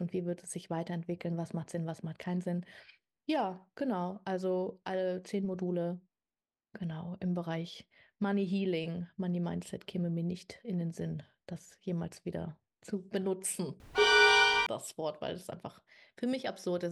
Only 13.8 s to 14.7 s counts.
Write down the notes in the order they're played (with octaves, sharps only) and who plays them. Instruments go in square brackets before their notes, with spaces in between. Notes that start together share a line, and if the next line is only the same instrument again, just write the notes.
[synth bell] G#4 [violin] A#4 [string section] G5 B5 D6 [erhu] F#6